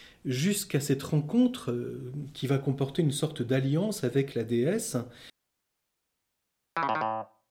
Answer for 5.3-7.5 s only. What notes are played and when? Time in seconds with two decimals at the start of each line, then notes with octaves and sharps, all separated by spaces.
6.77 E3
6.83 C#3
6.89 A2
6.95 D#3
7.01 A2